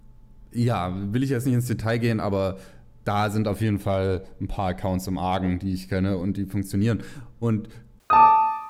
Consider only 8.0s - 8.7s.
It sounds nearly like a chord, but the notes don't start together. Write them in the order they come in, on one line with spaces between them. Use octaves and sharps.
D#6 A5 D6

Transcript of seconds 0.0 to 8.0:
ja, will ich jetzt nicht ins Detail gehen, aber da sind auf jeden Fall ein paar Accounts im Argen, die ich kenne und die funktionieren. Und